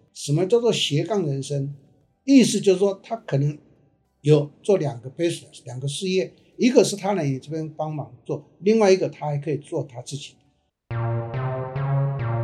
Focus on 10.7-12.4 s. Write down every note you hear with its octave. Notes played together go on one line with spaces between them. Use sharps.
A#2
C3
C#3
A#2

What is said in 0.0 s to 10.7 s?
什么叫做斜杠人生？意思就是说，他可能 有做两个 business，两个事业，一个是他来你这边帮忙做，另外一个他还可以做他自己。